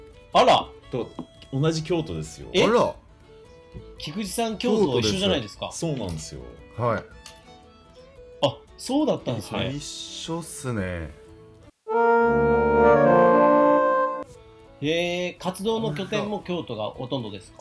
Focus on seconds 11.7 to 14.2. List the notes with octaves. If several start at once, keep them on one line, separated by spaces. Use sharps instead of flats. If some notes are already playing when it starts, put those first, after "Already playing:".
A4
A#3 A#4
D2
D3
A#3
D5
C#5
F3 C5
D4